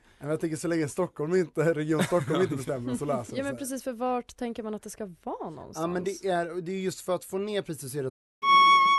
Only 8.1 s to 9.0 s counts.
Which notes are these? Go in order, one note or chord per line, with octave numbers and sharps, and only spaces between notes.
C#6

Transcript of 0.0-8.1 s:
Men jag tänker så länge Stockholm inte, Region Stockholm inte bestämmer så löser det Ja men sig. precis, för vart tänker man att det ska vara någonstans? Ja men det är, det är just för att få ner priset så är det